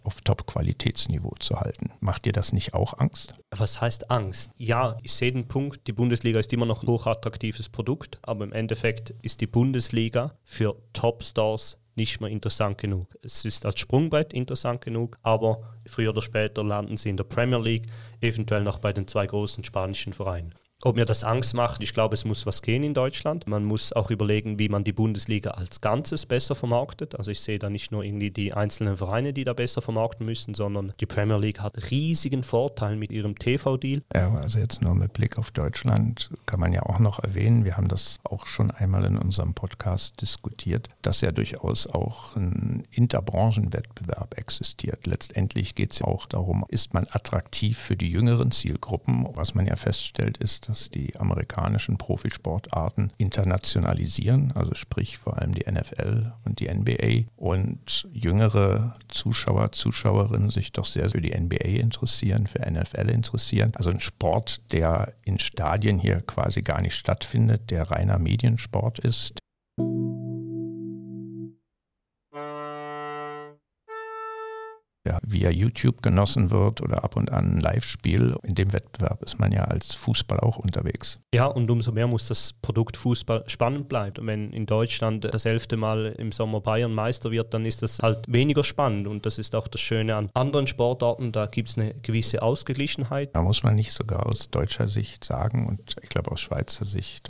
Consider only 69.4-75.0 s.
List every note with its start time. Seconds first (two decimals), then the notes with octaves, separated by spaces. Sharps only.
69.78 B2 G3 E4
72.35 D3
73.90 A4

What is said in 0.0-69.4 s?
auf Top-Qualitätsniveau zu halten. Macht dir das nicht auch Angst? Was heißt Angst? Ja, ich sehe den Punkt, die Bundesliga ist immer noch ein hochattraktives Produkt, aber im Endeffekt ist die Bundesliga für Topstars nicht mehr interessant genug. Es ist als Sprungbrett interessant genug, aber früher oder später landen sie in der Premier League, eventuell noch bei den zwei großen spanischen Vereinen. Ob mir das Angst macht, ich glaube, es muss was gehen in Deutschland. Man muss auch überlegen, wie man die Bundesliga als Ganzes besser vermarktet. Also ich sehe da nicht nur irgendwie die einzelnen Vereine, die da besser vermarkten müssen, sondern die Premier League hat riesigen Vorteil mit ihrem TV-Deal. Ja, also jetzt nur mit Blick auf Deutschland kann man ja auch noch erwähnen, wir haben das auch schon einmal in unserem Podcast diskutiert, dass ja durchaus auch ein Interbranchenwettbewerb existiert. Letztendlich geht es ja auch darum, ist man attraktiv für die jüngeren Zielgruppen. Was man ja feststellt, ist, dass die amerikanischen Profisportarten internationalisieren, also sprich vor allem die NFL und die NBA und jüngere Zuschauer, Zuschauerinnen sich doch sehr für die NBA interessieren, für NFL interessieren. Also ein Sport, der in Stadien hier quasi gar nicht stattfindet, der reiner Mediensport ist,